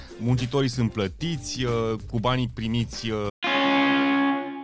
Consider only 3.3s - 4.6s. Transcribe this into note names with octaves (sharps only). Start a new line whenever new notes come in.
C#4 F4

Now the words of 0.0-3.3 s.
muncitorii sunt plătiți, uh, cu banii primiți